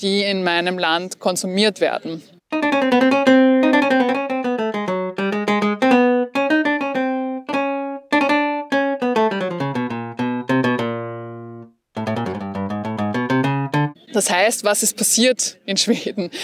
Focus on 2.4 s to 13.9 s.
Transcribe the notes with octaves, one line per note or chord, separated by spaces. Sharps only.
D#4
D4
C#4
C4
B3
C4
C#4
C4
D#4
D4
C#4
C4
B3
C4
C#4
C4
B3
A3
G#3
F#3
G3
G#3
G#3
G#3
C4
B3
C#4
D#4
D4
C#4
C4
D4
C#4
D4
C#4
D4
C#4
B3
A3
G3
F#3
F3
C#3
B2
A#2
B2
C3
B2
A#2
A2
A2
A#2
F#2
G#2
G2
G2
G#2
A2
G#2
B2
C3
C#3
D3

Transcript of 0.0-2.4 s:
die in meinem Land konsumiert werden.